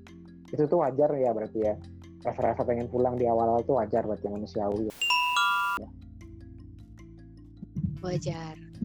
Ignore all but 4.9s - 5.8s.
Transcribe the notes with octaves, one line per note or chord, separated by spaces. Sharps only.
F7
B5 E7
D6 F6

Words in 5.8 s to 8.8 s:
ya wajar